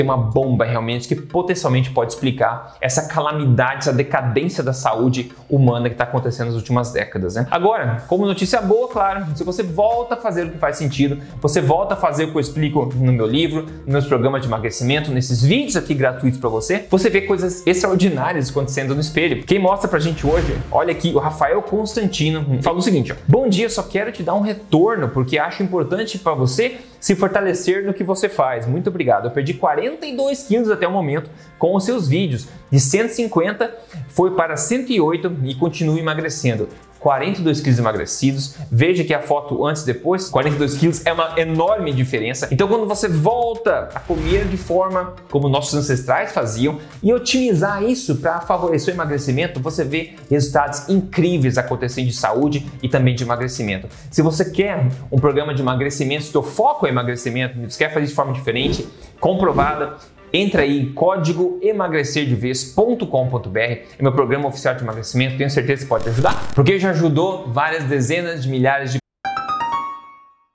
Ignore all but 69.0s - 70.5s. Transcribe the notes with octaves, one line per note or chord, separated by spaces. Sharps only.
G5
E6
D#6
A#5
C#6